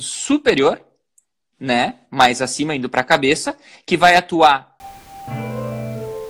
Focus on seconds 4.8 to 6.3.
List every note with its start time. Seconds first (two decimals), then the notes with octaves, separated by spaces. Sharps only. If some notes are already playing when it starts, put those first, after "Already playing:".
Already playing: G5
5.27 B2 A3 D4
5.39 B4
5.50 C5
5.60 D5
5.72 E5
5.95 A4
6.07 C5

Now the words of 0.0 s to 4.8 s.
superior, né? Mais acima, indo para a cabeça, que vai atuar